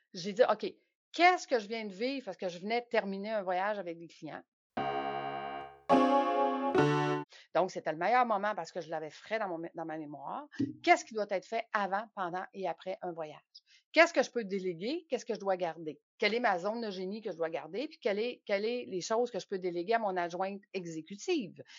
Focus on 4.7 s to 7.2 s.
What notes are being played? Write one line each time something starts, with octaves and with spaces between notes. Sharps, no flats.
C#2
C4 D4 F4 G#4 C#5
D3 F#4